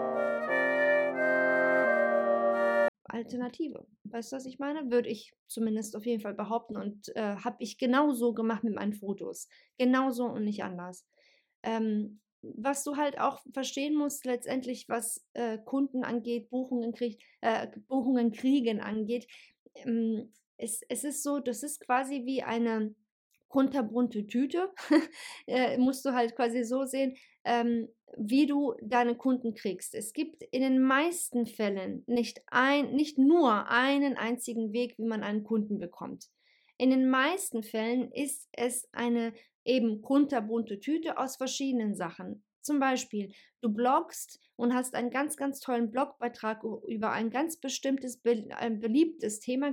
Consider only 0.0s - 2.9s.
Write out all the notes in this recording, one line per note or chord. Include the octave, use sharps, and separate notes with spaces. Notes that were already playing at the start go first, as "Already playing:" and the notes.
Already playing: C3 D#3 A#3
A#4 D5
D#5
C3 F3 C4 A#4 D5
C5 D#5
A#2 G3 A#3
A#4 D5